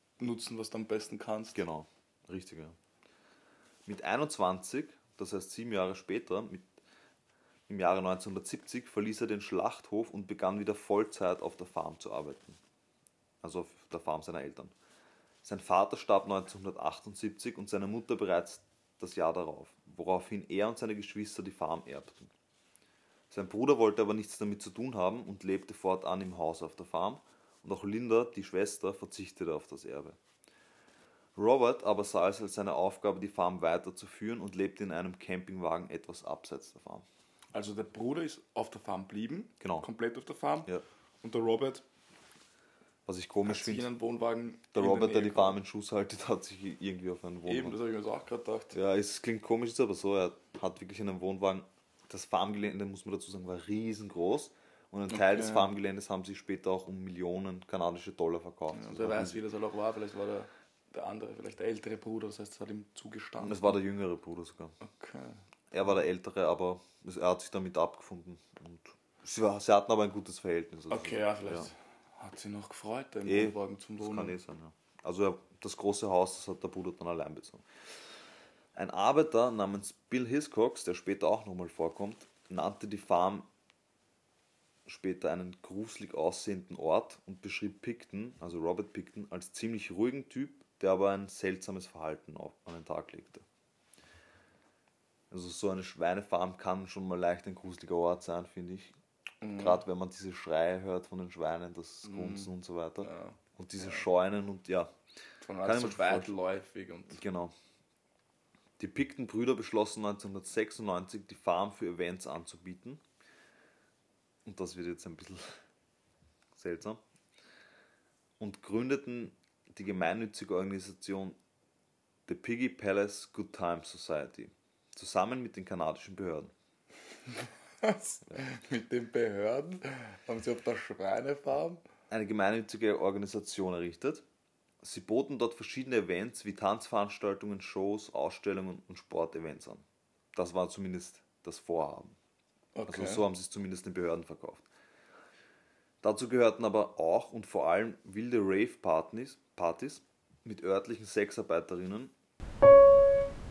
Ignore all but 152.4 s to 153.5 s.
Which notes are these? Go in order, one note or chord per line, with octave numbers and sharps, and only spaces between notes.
C#5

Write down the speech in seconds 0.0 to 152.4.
nutzen, was du am besten kannst. Genau, richtig. Ja. Mit 21, das heißt sieben Jahre später, mit, im Jahre 1970, verließ er den Schlachthof und begann wieder Vollzeit auf der Farm zu arbeiten. Also auf der Farm seiner Eltern. Sein Vater starb 1978 und seine Mutter bereits das Jahr darauf, woraufhin er und seine Geschwister die Farm erbten. Sein Bruder wollte aber nichts damit zu tun haben und lebte fortan im Haus auf der Farm und auch Linda, die Schwester, verzichtete auf das Erbe. Robert aber sah es als seine Aufgabe, die Farm weiterzuführen und lebte in einem Campingwagen etwas abseits der Farm. Also der Bruder ist auf der Farm blieben. Genau. Komplett auf der Farm. Ja. Und der Robert Was ich komisch sich in finde, Wohnwagen. der Robert, der die Farm in Schuss haltet, hat sich irgendwie auf einen gehabt. Eben, Wohnwagen. das habe ich mir auch gerade gedacht. Ja, es klingt komisch, ist aber so, er hat wirklich einen Wohnwagen. Das Farmgelände, muss man dazu sagen, war riesengroß. Und einen Teil Okay. des Farmgeländes haben sie später auch um Millionen kanadische Dollar verkauft. Und Also wer weiß, wie das halt auch war. Vielleicht war der, der andere, vielleicht der ältere Bruder, das heißt, es hat ihm zugestanden. es war der jüngere Bruder sogar. Okay. Er war der ältere, aber er hat sich damit abgefunden. Und sie, war, sie hatten aber ein gutes Verhältnis. also- Okay, ja, vielleicht hat sie noch gefreut, im Eh, Wohnwagen zum Das kann Wohnen. eh sein, ja. Also das große Haus, das hat der Bruder dann allein bezogen. Ein Arbeiter namens Bill Hiscox, der später auch nochmal vorkommt, nannte die Farm später einen gruselig aussehenden Ort und beschrieb Picton, also Robert Picton, als ziemlich ruhigen Typ, der aber ein seltsames Verhalten an den Tag legte. Also so eine Schweinefarm kann schon mal leicht ein gruseliger Ort sein, finde ich. Gerade wenn man diese Schreie hört von den Schweinen, das Grunzen und so weiter. Ja. Und diese Scheunen und ja, Von Kann alles so weitläufig und. genau. Die Picton-Brüder beschlossen 1996, die Farm für Events anzubieten. Und das wird jetzt ein bisschen seltsam. Und gründeten die gemeinnützige Organisation The Piggy Palace Good Time Society. Zusammen mit den kanadischen Behörden. Was? Mit den Behörden haben sie auf der Schweinefarm. eine gemeinnützige Organisation errichtet. Sie boten dort verschiedene Events wie Tanzveranstaltungen, Shows, Ausstellungen und Sportevents an. Das war zumindest das Vorhaben. Okay. Also so haben sie es zumindest den Behörden verkauft. Dazu gehörten aber auch und vor allem wilde Rave-Partys Partys mit örtlichen Sexarbeiterinnen,